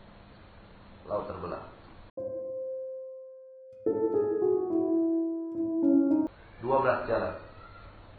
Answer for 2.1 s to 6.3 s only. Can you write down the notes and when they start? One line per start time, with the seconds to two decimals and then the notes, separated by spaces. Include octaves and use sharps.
2.17 C5
3.86 A4
4.14 G#4
4.42 F#4
4.70 E4
5.55 E4
5.82 C#4
6.11 D#4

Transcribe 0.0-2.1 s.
Laut terbelah.